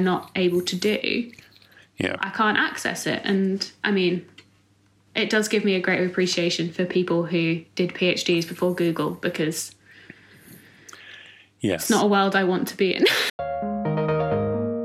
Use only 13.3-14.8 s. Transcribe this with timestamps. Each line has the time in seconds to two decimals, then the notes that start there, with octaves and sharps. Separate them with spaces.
13.39 D#2 C#5 F5
13.62 G#3
13.85 D#3 A#4 D#5
13.97 A#4 D#5
14.08 D#2 A#4 D#5
14.19 C#5 F5
14.31 G#2 A#4 D#5
14.54 A#3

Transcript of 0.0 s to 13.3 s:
not able to do, Yeah. I can't access it. And I mean, it does give me a greater appreciation for people who did PhDs before Google because yes. it's not a world I want to be in.